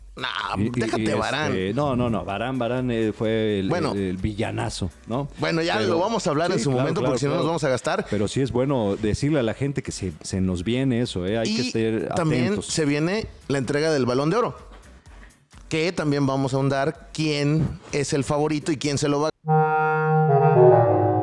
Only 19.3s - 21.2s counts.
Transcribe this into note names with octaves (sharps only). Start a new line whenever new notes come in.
D#3
C#3
D#3
B2
A#2
G#2